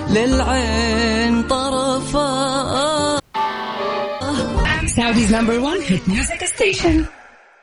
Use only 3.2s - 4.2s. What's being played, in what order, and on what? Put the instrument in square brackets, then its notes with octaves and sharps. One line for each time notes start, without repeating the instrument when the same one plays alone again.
[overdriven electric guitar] B2 A3 [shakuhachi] G4 [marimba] A5 D6
[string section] G#4 D5 D#5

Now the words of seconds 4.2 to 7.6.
Saudi's number 1 hit music station